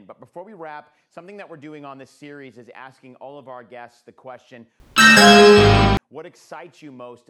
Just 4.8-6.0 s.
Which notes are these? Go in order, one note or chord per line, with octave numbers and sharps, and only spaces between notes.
D2 E6 G6 A#6
G#3 C5 F5 G#6 E7
G#1 G3 G#3